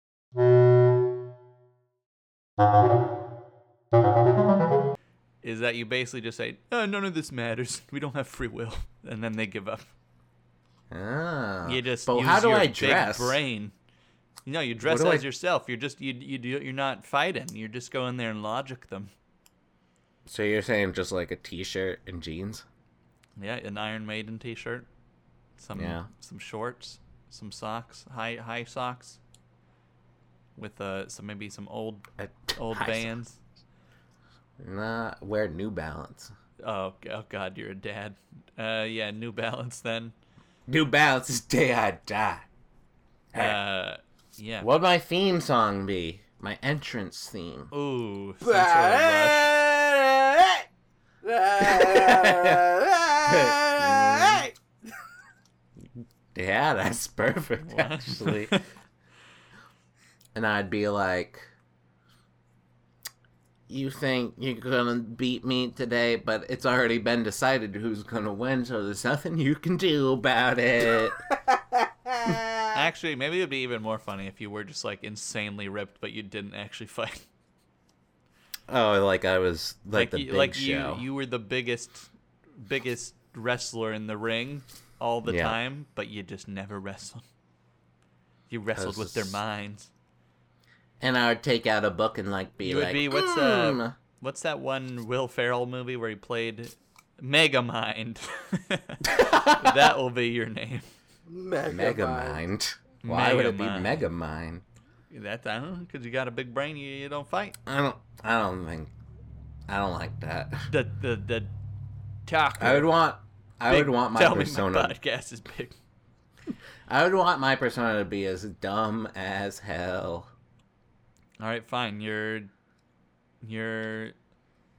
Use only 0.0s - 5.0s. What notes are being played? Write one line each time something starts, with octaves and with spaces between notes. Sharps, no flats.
B2
G#2
G#2
B2
A#2
A#2
G#2
A#2
B2
G#3
G3
E3
C#3